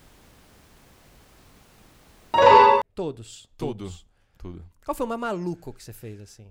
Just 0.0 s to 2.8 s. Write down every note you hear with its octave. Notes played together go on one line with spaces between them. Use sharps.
G#4 B4 C#5 A5 A#5